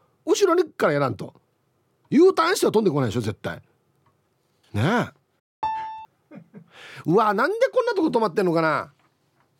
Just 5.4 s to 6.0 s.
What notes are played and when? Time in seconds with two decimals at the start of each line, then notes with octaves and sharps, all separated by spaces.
5.63 A5